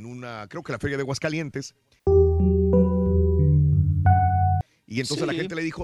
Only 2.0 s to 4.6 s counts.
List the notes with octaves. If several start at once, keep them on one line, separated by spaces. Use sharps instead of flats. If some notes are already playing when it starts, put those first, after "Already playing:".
E2 G4
F#3
F#3 B4
E2
D3
F#2
F#2 F#5